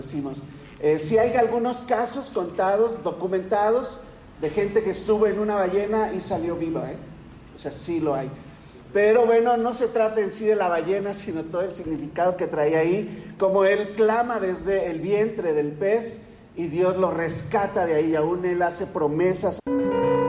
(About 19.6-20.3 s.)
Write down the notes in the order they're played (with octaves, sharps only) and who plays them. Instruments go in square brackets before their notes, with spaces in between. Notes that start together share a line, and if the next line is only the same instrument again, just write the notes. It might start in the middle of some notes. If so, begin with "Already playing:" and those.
[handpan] C#4 [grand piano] B4
[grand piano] B4
[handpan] G3
[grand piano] A#4
[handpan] C#3 [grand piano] B4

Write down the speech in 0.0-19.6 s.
decimos. Eh, si hay algunos casos contados, documentados, de gente que estuvo en una ballena y salió viva, ¿eh? o sea, sí lo hay. Pero bueno, no se trata en sí de la ballena, sino todo el significado que trae ahí, como él clama desde el vientre del pez y Dios lo rescata de ahí, aún él hace promesas